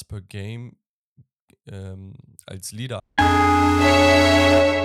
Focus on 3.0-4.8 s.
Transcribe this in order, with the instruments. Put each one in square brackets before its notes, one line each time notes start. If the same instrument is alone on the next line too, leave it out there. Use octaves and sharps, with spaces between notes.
[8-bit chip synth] F2 D4 [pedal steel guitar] G#4 G#5
[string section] C#5 E5